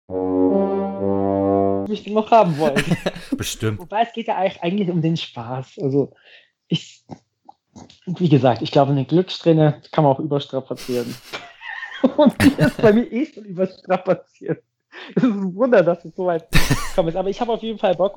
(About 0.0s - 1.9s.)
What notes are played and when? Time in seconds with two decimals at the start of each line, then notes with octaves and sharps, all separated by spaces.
0.10 F#2
0.50 G3
1.00 G2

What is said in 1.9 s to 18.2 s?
mich noch haben wollen. Bestimmt. Wobei es geht ja eigentlich um den Spaß. Also ich, wie gesagt, ich glaube, eine Glückssträhne kann man auch überstrapazieren. Und die ist bei mir eh schon überstrapaziert. Es ist ein Wunder, dass es so weit gekommen ist. Aber ich habe auf jeden Fall Bock